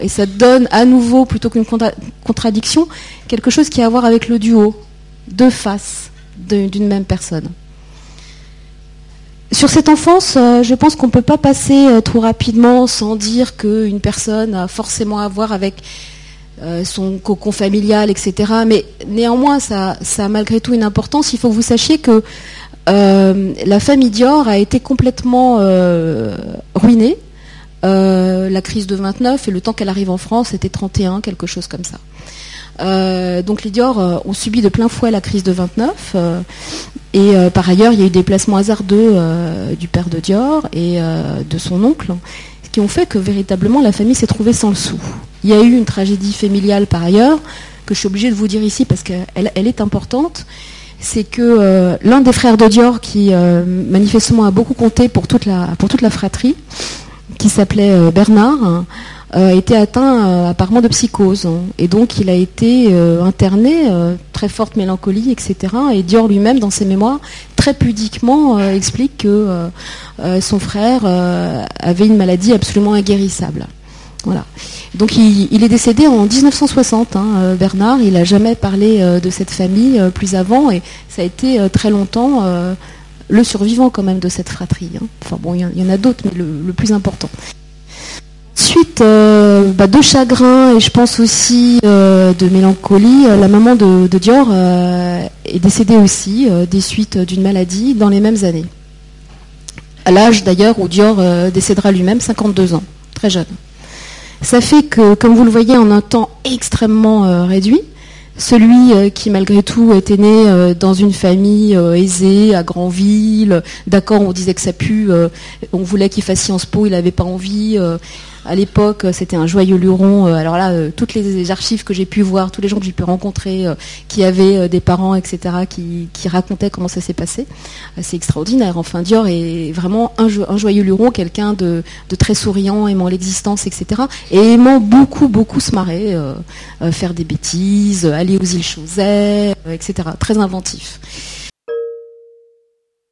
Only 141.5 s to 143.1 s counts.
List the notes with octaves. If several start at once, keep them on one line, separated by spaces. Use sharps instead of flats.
A#4 D5